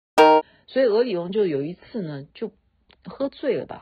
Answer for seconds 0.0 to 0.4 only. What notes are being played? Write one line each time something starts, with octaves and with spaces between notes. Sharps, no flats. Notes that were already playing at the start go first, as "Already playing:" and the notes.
D#3 A#4